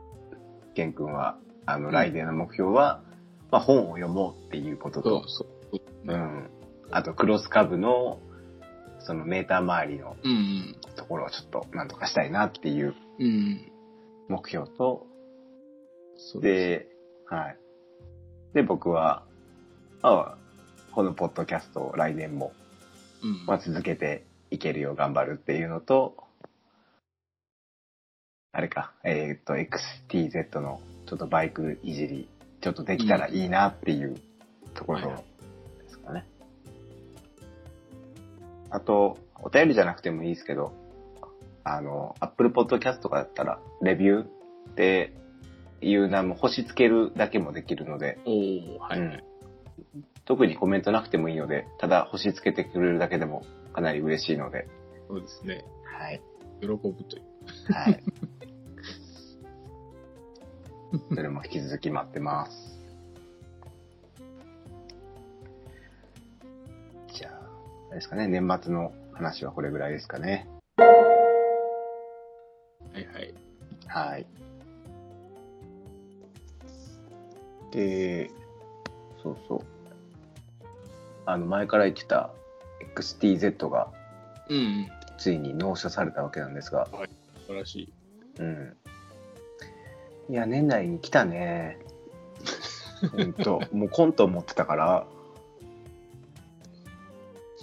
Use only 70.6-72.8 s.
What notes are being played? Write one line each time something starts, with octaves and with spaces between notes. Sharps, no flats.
A#4 F5